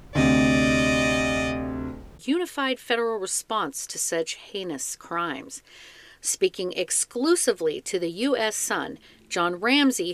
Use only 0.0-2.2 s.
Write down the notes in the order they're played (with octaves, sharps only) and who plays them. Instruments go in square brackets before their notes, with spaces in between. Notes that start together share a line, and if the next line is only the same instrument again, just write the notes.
[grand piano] D2 C3 [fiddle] D5 D#5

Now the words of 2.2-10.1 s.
unified federal response to such heinous crimes. Speaking exclusively to the U.S. Sun, John Ramsey,